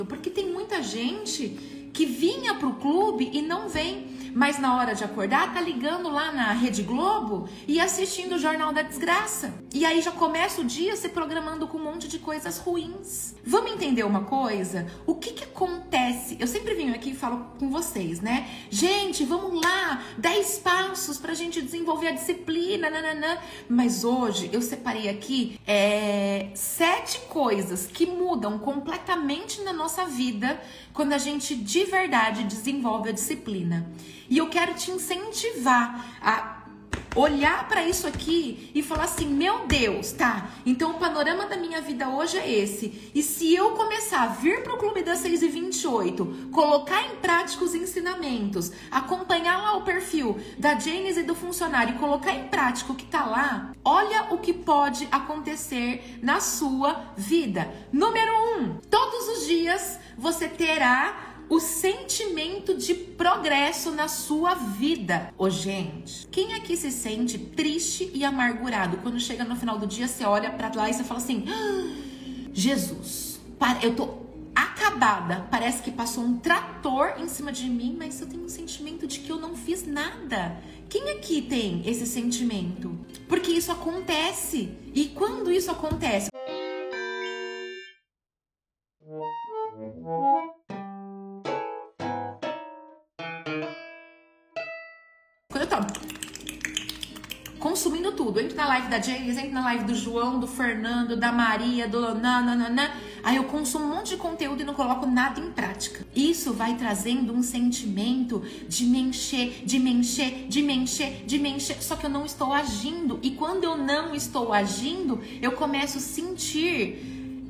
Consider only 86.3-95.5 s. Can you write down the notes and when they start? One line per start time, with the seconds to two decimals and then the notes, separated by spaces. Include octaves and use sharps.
86.34 C4 D#5
86.48 D#4 F#4
86.93 A#3 B5 G6 A6 D7
87.22 C#7 F7 G7
89.03 D#3
89.21 A#5
89.49 A4
89.68 A2
89.87 E2
90.01 E3
90.16 C#4
90.31 E4
90.70 G3
91.45 E4 G#4 A4 B4 C#5
92.00 G#2 E3 B3 E4
92.42 D#4 E4 C#5 D5 E5
93.19 E3
93.46 D#3
93.62 E4
94.56 E5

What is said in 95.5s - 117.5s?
Quando eu tô consumindo tudo. Entro na live da James, entro na live do João, do Fernando, da Maria, do nananana. Aí eu consumo um monte de conteúdo e não coloco nada em prática. Isso vai trazendo um sentimento de me encher, de me encher, de me encher, de me encher. Só que eu não estou agindo. E quando eu não estou agindo, eu começo a sentir.